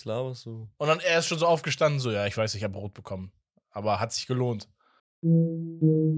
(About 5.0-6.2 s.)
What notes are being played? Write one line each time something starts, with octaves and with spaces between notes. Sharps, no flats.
E3
D#3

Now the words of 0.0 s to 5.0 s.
Was laberst du? Und dann er ist schon so aufgestanden, so, ja, ich weiß, ich habe rot bekommen. Aber hat sich gelohnt.